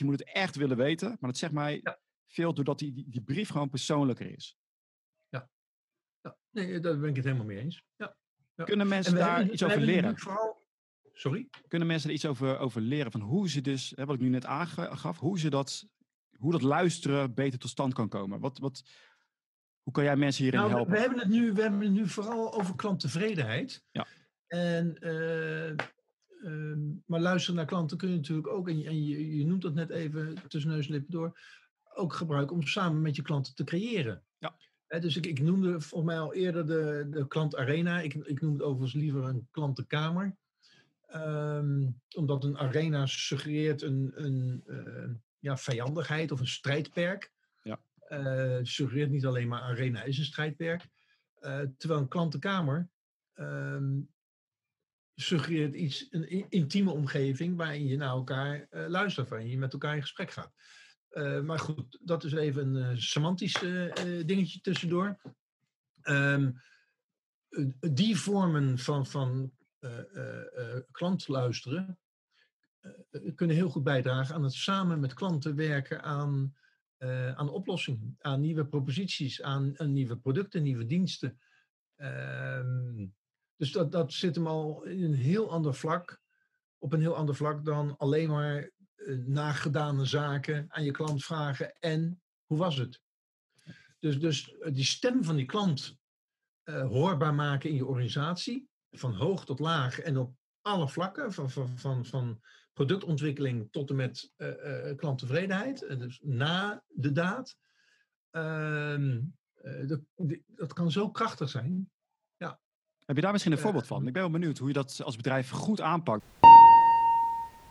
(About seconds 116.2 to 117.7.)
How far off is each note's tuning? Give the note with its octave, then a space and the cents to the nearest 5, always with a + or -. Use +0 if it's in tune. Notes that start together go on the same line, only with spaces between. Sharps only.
A#5 -20